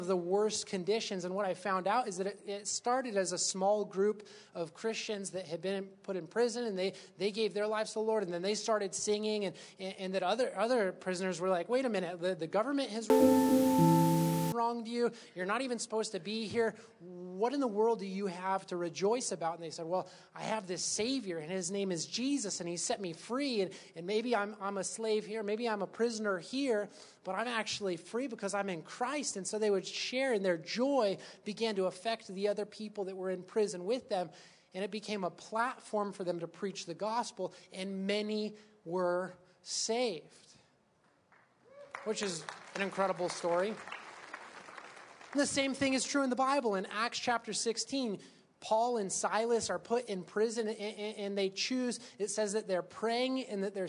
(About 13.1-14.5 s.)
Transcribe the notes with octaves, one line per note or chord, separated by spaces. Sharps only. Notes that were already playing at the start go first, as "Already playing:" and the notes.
Already playing: C4 A4
C4
C4
E3